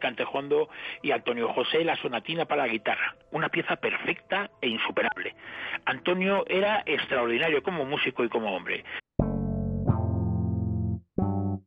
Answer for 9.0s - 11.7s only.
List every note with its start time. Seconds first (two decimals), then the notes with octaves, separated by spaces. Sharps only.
9.19 F#1 A3
9.87 F2 A2 C3 F3
11.18 G2 F#3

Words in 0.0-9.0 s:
Cantejondo y Antonio José, La sonatina para la guitarra, una pieza perfecta e insuperable. Antonio era extraordinario como músico y como hombre.